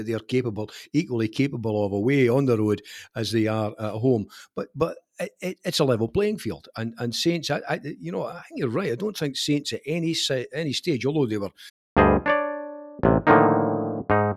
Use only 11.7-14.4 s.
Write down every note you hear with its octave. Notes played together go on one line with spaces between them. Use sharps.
D2 G2 G3 G#4 C5 D#5
D4 C#5 D5
A1 C3
A2 D3 D#3 F3 A#3 D#4
G#2 D#4